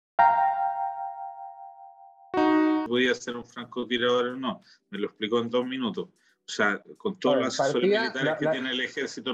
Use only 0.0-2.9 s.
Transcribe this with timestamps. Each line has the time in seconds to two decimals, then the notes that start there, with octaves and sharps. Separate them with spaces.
0.19 F5 G5 A#5
2.34 D#4 F#4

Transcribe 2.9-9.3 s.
podía hacer un francotirador o no. Me lo explicó en dos minutos. O sea, con todos los asesores militares que tiene el ejército,